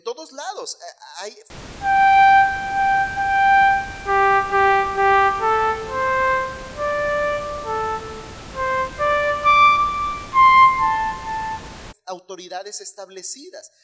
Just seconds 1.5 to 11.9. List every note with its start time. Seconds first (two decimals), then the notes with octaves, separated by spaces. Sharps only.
1.83 G5
2.73 G5
3.18 G5
4.08 G4
4.52 G4
4.97 G4
5.42 A4
5.87 C5
6.76 D5
7.66 A4
8.56 C5
9.00 D5
9.45 D6
10.35 C6
10.80 A5
11.24 A5